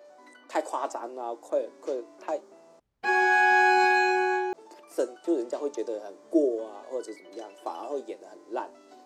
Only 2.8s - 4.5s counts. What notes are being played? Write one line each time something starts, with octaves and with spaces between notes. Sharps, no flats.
F#4 G#5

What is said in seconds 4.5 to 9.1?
真，就人家会觉得很过啊，或者怎么样，反而会演的很烂。